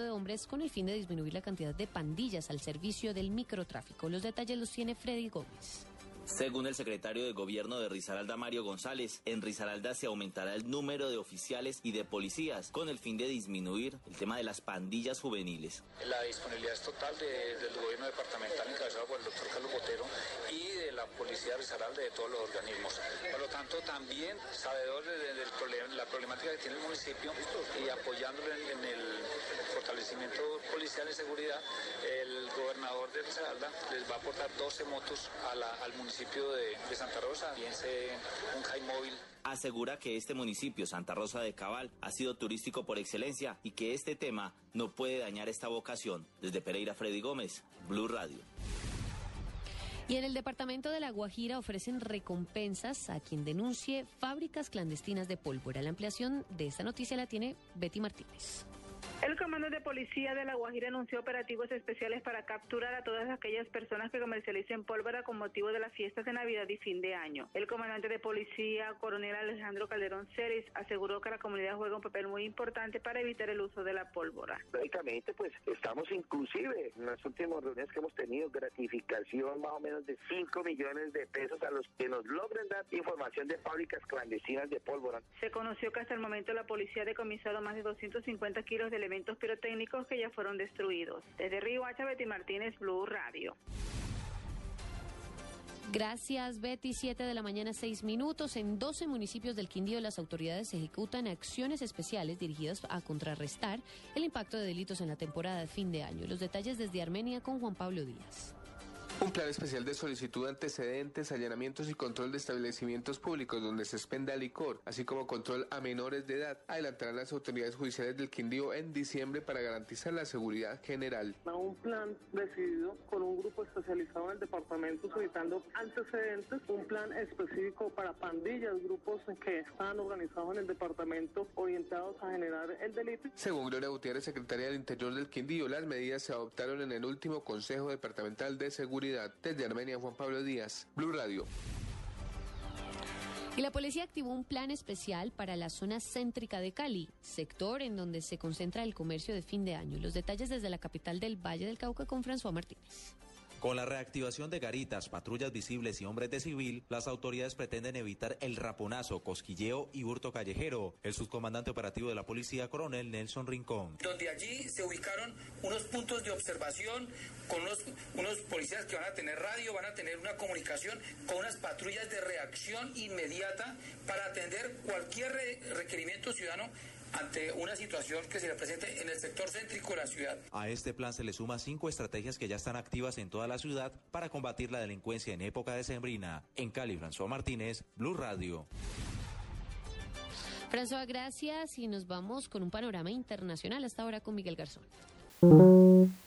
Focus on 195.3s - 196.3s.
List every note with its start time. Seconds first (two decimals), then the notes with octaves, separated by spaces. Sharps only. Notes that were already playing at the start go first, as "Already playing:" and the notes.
195.43 F3
195.51 D#3
195.59 F#3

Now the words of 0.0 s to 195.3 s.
de hombres con el fin de disminuir la cantidad de pandillas al servicio del microtráfico. Los detalles los tiene Freddy Gómez. Según el secretario de Gobierno de Risaralda, Mario González, en Risaralda se aumentará el número de oficiales y de policías con el fin de disminuir el tema de las pandillas juveniles. La disponibilidad es total de, del gobierno departamental encabezado por el doctor Carlos Botero y de la policía de Risaralda de todos los organismos. Por lo tanto, también sabedores de, la problemática que tiene el municipio y apoyándolo en, el fortalecimiento policial y seguridad, el gobernador de Risaralda les va a aportar 12 motos al municipio de, de Santa Rosa, bien se un high móvil. Asegura que este municipio, Santa Rosa de Cabal, ha sido turístico por excelencia y que este tema no puede dañar esta vocación. Desde Pereira, Freddy Gómez, Blue Radio. Y en el departamento de La Guajira ofrecen recompensas a quien denuncie fábricas clandestinas de pólvora. La ampliación de esta noticia la tiene Betty Martínez. El Comando de Policía de La Guajira anunció operativos especiales para capturar a todas aquellas personas que comercialicen pólvora con motivo de las fiestas de Navidad y fin de año. El comandante de Policía, coronel Alejandro Calderón Ceres, aseguró que la comunidad juega un papel muy importante para evitar el uso de la pólvora. Lógicamente, pues estamos inclusive en las últimas reuniones que hemos tenido gratificación más o menos de 5 millones de pesos a los que nos logren dar información de fábricas clandestinas de pólvora. Se conoció que hasta el momento la policía ha decomisado más de 250 kilos de elementos pirotécnicos que ya fueron destruidos. Desde Río Hacha, Betty Martínez, Blue Radio. Gracias, Betty. Siete de la mañana, seis minutos. En 12 municipios del Quindío, las autoridades ejecutan acciones especiales dirigidas a contrarrestar el impacto de delitos en la temporada de fin de año. Los detalles desde Armenia con Juan Pablo Díaz. Un plan especial de solicitud de antecedentes, allanamientos y control de establecimientos públicos donde se expenda licor, así como control a menores de edad, adelantarán las autoridades judiciales del Quindío en diciembre para garantizar la seguridad general. un plan decidido con un grupo especializado en el departamento solicitando antecedentes, un plan específico para pandillas, grupos que están organizados en el departamento orientados a generar el delito. Según Gloria Gutiérrez, secretaria del Interior del Quindío, las medidas se adoptaron en el último Consejo Departamental de Seguridad. Desde Armenia, Juan Pablo Díaz, Blue Radio. Y la policía activó un plan especial para la zona céntrica de Cali, sector en donde se concentra el comercio de fin de año. Los detalles desde la capital del Valle del Cauca con François Martínez. Con la reactivación de garitas, patrullas visibles y hombres de civil, las autoridades pretenden evitar el raponazo, cosquilleo y hurto callejero. El subcomandante operativo de la policía, coronel Nelson Rincón. donde allí se ubicaron unos puntos de observación con unos, unos policías que van a tener radio, van a tener una comunicación con unas patrullas de reacción inmediata para atender cualquier re- requerimiento ciudadano ante una situación que se le presente en el sector céntrico de la ciudad. A este plan se le suma cinco estrategias que ya están activas en toda la ciudad para combatir la delincuencia en época decembrina. En Cali, François Martínez, Blue Radio. François, gracias y nos vamos con un panorama internacional hasta ahora con Miguel Garzón.